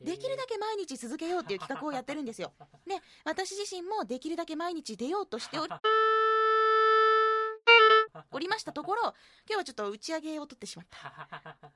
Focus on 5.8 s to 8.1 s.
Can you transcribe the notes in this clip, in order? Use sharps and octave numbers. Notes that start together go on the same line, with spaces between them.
A4
A#4
A4
A4